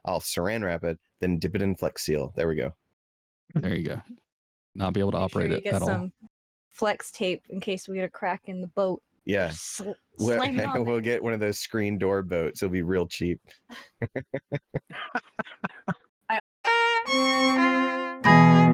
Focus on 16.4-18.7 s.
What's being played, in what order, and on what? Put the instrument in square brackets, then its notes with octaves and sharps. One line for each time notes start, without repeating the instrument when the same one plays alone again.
[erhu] A#4
[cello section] C4 [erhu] C#6
[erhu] F4
[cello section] B2 [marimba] E3 B5 A#6 [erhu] G#4